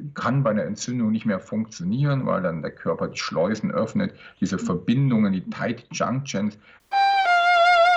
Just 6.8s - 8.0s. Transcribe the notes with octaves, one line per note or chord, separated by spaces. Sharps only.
G5
F5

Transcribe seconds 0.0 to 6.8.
kann bei einer Entzündung nicht mehr funktionieren, weil dann der Körper die Schleusen öffnet, diese Verbindungen, die Tight Junctions,